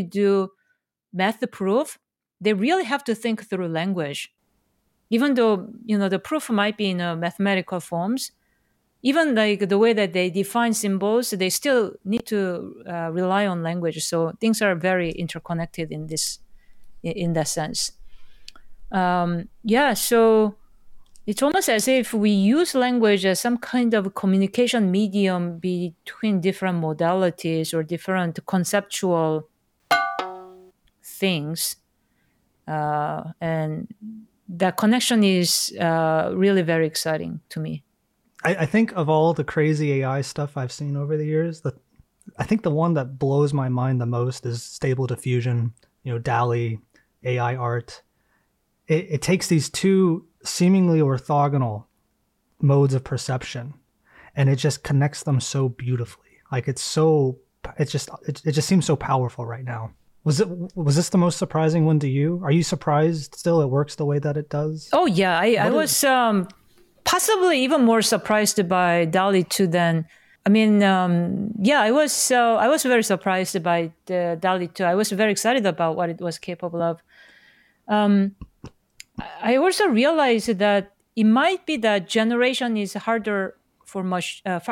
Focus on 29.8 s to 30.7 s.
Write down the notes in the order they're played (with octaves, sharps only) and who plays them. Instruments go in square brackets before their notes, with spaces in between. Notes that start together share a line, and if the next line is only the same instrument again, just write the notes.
[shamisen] F5 [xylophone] G5 D6 F#6
[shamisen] F#3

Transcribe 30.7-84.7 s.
things, uh, and that connection is uh, really very exciting to me. I, I think of all the crazy AI stuff I've seen over the years, that I think the one that blows my mind the most is Stable Diffusion. You know, DALL-E, AI art. It, it takes these two seemingly orthogonal modes of perception, and it just connects them so beautifully. Like it's so, it's just, it, it just seems so powerful right now. Was it was this the most surprising one to you? Are you surprised still it works the way that it does? Oh yeah, I, I was um possibly even more surprised by DALL-E 2 than I mean, um, yeah, I was so I was very surprised by the DALL-E 2. I was very excited about what it was capable of. Um, I also realized that it might be that generation is harder for much uh, for